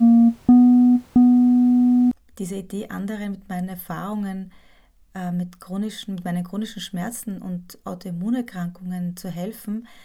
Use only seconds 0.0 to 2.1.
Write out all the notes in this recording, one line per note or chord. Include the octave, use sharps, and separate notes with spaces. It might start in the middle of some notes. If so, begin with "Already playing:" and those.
Already playing: A#3
B3
B3